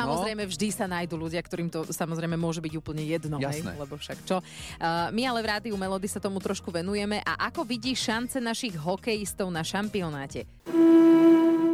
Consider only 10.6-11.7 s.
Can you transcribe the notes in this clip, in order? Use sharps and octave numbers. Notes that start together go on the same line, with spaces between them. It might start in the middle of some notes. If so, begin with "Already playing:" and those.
E4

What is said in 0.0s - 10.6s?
samozrejme vždy sa nájdú ľudia, ktorým to samozrejme môže byť úplne jedno. Hej? Jasné. Lebo však čo. Uh, my ale v Rádiu Melody sa tomu trošku venujeme. A ako vidí šance našich hokejistov na šampionáte?